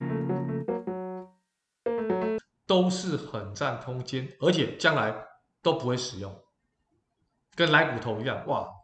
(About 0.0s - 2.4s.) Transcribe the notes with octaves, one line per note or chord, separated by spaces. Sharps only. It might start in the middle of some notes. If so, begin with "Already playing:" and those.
Already playing: C#3 F3 A#3
A3
F#3
A3
F#3 A#3
F#3
A#3
A3
F#3
A3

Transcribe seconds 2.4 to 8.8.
都是很占空间，而且将来都不会使用。跟来骨头一样，哇，